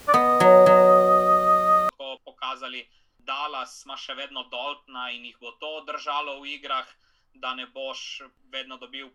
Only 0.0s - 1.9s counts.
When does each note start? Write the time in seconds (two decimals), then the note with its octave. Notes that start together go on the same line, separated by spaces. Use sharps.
0.08 D5
0.14 B3 D#5
0.40 F#3
0.66 F#3